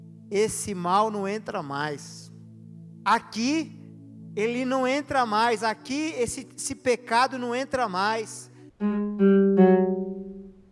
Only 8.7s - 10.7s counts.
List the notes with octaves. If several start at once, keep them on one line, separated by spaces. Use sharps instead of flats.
G#3
G3
F#3